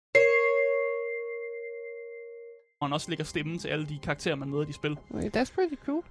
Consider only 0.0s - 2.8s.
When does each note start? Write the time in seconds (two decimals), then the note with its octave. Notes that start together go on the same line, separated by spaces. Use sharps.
0.15 A#4 C#5 C7